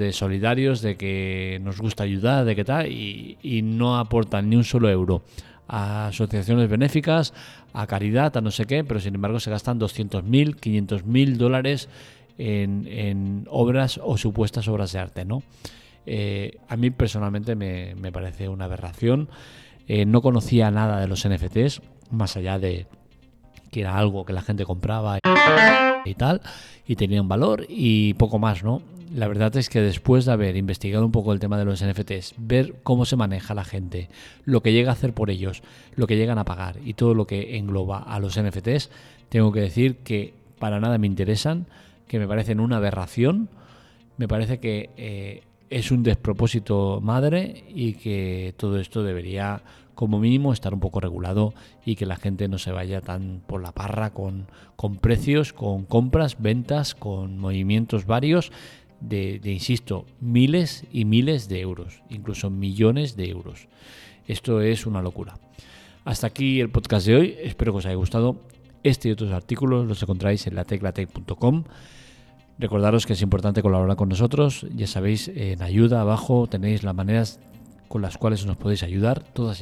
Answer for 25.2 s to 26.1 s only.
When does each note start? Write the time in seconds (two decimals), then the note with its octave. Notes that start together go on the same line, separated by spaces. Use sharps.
25.25 F#3
25.36 D4
25.46 D#3
25.57 A3
25.67 C4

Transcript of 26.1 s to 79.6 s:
y tal, y tenía un valor y poco más, ¿no? La verdad es que después de haber investigado un poco el tema de los NFTs, ver cómo se maneja la gente, lo que llega a hacer por ellos, lo que llegan a pagar y todo lo que engloba a los NFTs, tengo que decir que para nada me interesan, que me parecen una aberración, me parece que eh, es un despropósito madre y que todo esto debería como mínimo estar un poco regulado y que la gente no se vaya tan por la parra con, con precios, con compras, ventas, con movimientos varios de, insisto, miles y miles de euros, incluso millones de euros. Esto es una locura. Hasta aquí el podcast de hoy, espero que os haya gustado. Este y otros artículos los encontráis en lateclatec.com. Recordaros que es importante colaborar con nosotros, ya sabéis, en ayuda abajo tenéis las maneras con las cuales nos podéis ayudar, todas